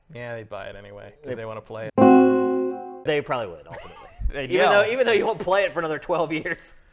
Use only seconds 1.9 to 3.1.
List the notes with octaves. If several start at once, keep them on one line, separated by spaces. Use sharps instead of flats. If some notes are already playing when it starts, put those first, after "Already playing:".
C4 F#4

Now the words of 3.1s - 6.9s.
They probably would ultimately. Even yell. though even though you won't play it for another 12 years.